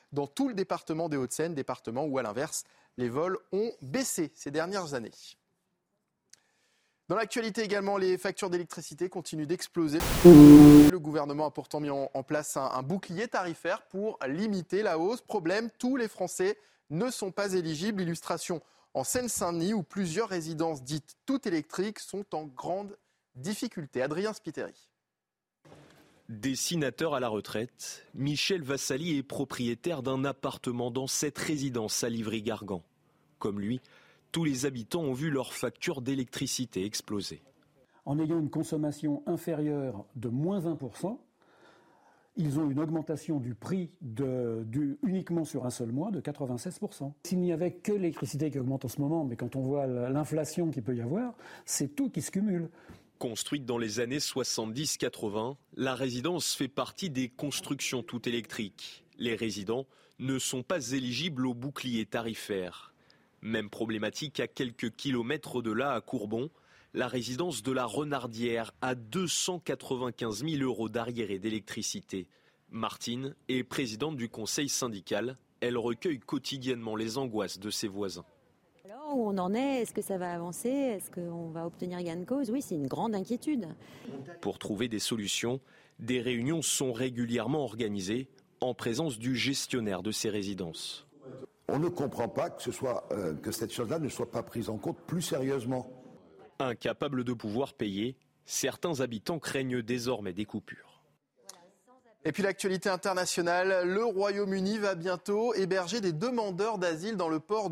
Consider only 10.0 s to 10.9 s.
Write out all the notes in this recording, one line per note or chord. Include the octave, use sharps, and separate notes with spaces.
F3
D3
D3